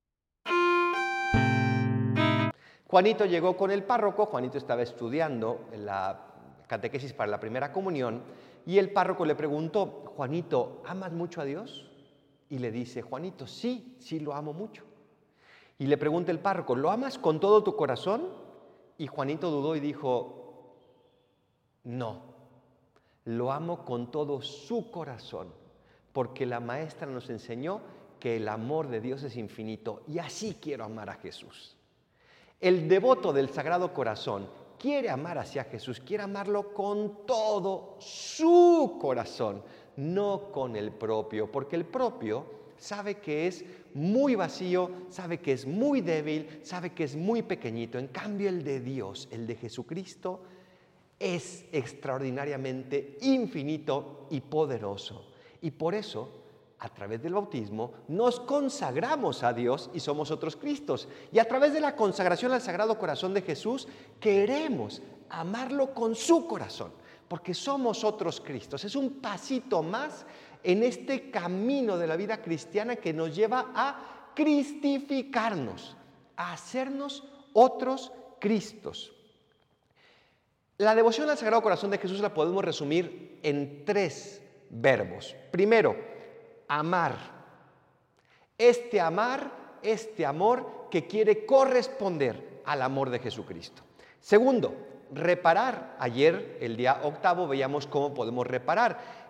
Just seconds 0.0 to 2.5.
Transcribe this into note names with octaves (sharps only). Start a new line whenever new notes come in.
F4
G5
A2 C3
D#4 E4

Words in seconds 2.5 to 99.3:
Juanito llegó con el párroco, Juanito estaba estudiando la catequesis para la primera comunión y el párroco le preguntó, Juanito, ¿amas mucho a Dios? Y le dice, Juanito, sí, sí lo amo mucho. Y le pregunta el párroco, ¿lo amas con todo tu corazón? Y Juanito dudó y dijo, no, lo amo con todo su corazón, porque la maestra nos enseñó que el amor de Dios es infinito y así quiero amar a Jesús. El devoto del Sagrado Corazón quiere amar hacia Jesús, quiere amarlo con todo su corazón, no con el propio, porque el propio sabe que es muy vacío, sabe que es muy débil, sabe que es muy pequeñito. En cambio el de Dios, el de Jesucristo, es extraordinariamente infinito y poderoso. Y por eso, a través del bautismo, nos consagramos a Dios y somos otros Cristos. Y a través de la consagración al Sagrado Corazón de Jesús, queremos amarlo con su corazón, porque somos otros Cristos. Es un pasito más en este camino de la vida cristiana que nos lleva a cristificarnos, a hacernos otros Cristos. La devoción al Sagrado Corazón de Jesús la podemos resumir en tres verbos. Primero, amar. Este amar, este amor que quiere corresponder al amor de Jesucristo. Segundo, reparar. Ayer, el día octavo, veíamos cómo podemos reparar.